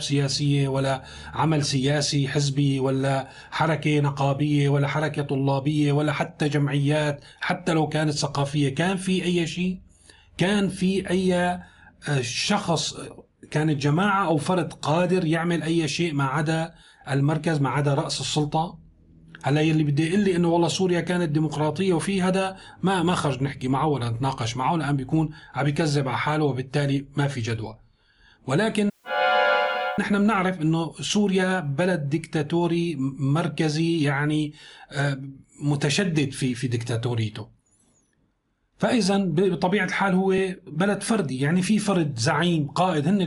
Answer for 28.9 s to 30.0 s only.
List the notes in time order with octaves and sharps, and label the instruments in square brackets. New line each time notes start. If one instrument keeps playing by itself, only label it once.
[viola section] B4 C5 D5 F5 F#5 G#5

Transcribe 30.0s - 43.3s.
نحن بنعرف إنه سوريا بلد ديكتاتوري مركزي يعني آه، متشدد في في ديكتاتوريته. فاذا بطبيعة الحال هو بلد فردي يعني في فرد زعيم قائد هن اللي